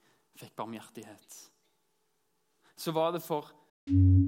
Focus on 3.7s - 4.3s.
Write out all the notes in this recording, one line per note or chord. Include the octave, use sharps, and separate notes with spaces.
F#2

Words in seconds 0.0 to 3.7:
fikk barmhjertighet så var det for